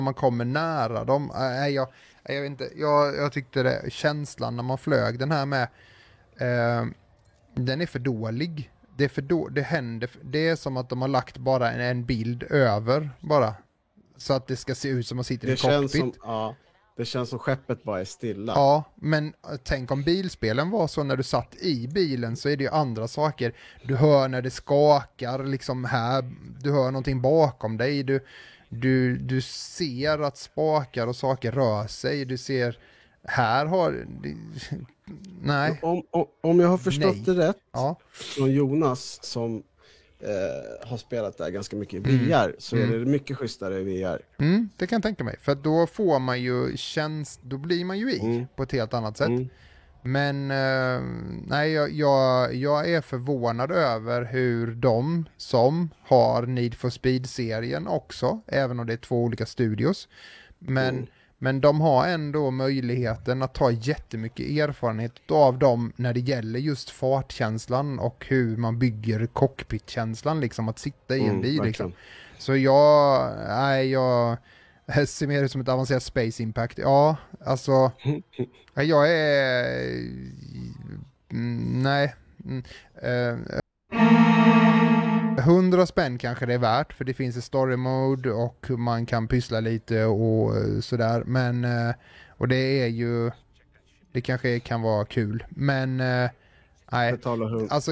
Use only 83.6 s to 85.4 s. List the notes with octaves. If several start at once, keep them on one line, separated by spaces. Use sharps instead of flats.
E3 A3 A#3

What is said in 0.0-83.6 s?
man kommer nära dem, äh, jag, jag vet inte, jag, jag tyckte det, känslan när man flög den här med, eh, den är för dålig. Det är för då, det händer, det är som att de har lagt bara en, en bild över bara. Så att det ska se ut som att man sitter i Det en känns, cockpit. som, ja, det känns som skeppet bara är stilla. Ja, men eh, tänk om bilspelen var så när du satt i bilen så är det ju andra saker. Du hör när det skakar liksom här, du hör någonting bakom dig, du, du, du ser att spakar och saker rör sig, du ser, här har, nej, Om, om, om jag har förstått Nej. det rätt ja, från Jonas som eh, har spelat där ganska mycket i Mm. VR så Mm. är det mycket schysstare i VR. mm, det kan jag tänka mig. För då får man ju käns, då blir man ju i Mm. på ett helt annat sätt. Mm. Men eh, nej, jag, jag, jag är förvånad över hur de som har Need for Speed-serien också, även om det är två olika studios, men, Mm. men de har ändå möjligheten att ta jättemycket erfarenhet av dem när det gäller just fartkänslan och hur man bygger cockpitkänslan, liksom att sitta i en Mm, bil. verkligen. Liksom. Så jag, nej, jag ser mer ut som ett avancerat Space Impact. Ja, alltså, ja, jag är, mm, nej, Mm, eh,